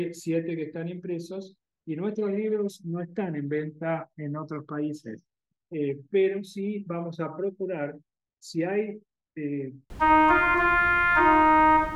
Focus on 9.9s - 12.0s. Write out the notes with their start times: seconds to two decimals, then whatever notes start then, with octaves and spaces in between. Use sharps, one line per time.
10.00 D#4
10.29 F4
10.58 F4
11.16 D#4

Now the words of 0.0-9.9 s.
Siete que están impresos y nuestros libros no están en venta en otros países, eh, pero sí vamos a procurar, si hay eh,